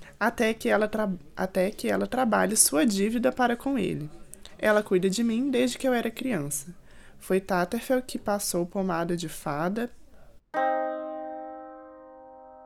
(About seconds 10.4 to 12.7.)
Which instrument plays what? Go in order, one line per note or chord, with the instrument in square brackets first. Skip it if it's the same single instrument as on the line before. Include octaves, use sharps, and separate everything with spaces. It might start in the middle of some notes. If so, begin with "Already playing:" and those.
[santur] C4 D#4